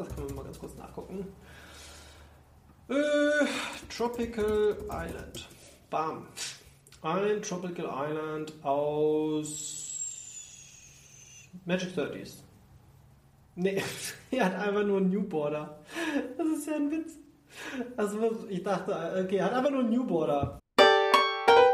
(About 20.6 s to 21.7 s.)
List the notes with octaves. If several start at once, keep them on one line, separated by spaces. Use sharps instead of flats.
G4 A4 D5
C#6
A#4 G5
B4